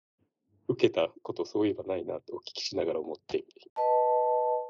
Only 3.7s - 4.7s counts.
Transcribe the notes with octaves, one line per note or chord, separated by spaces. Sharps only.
B4 D#5 A5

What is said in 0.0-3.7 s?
受けたことそういえばないなとお聞きしながら思って